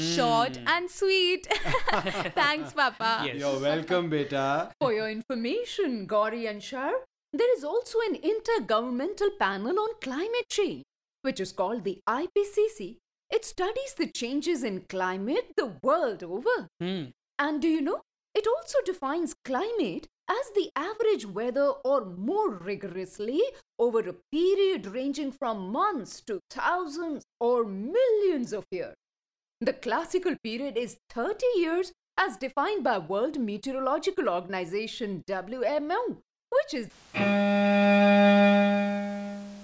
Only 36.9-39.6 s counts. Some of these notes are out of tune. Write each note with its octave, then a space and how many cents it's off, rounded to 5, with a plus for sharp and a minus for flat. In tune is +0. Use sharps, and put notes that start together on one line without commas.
G#3 -45